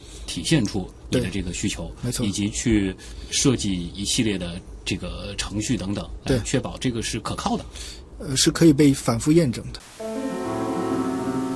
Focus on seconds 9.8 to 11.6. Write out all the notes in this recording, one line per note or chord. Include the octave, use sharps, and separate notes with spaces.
A3
C4
F#3
A2
C4
F#3
C3
C3
C3
C3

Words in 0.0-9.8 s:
体现出你的这个需求，没错以及去设计一系列的这个程序等等，来对确保这个是可靠的。呃，是可以被反复验证的。